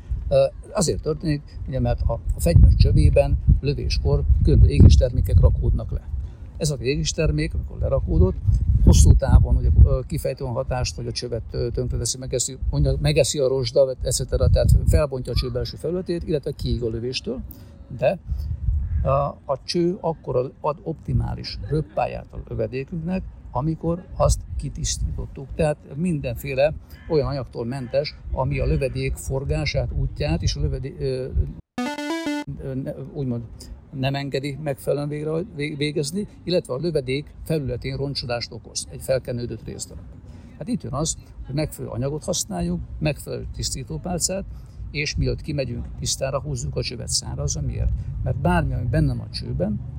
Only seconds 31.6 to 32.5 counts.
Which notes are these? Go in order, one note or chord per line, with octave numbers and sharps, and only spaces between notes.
B3
D4
D4
E4
D4